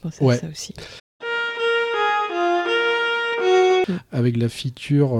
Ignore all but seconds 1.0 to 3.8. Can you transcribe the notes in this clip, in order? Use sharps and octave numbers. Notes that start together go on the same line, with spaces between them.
A#4
A#4
G#4
F4
A#4
F#4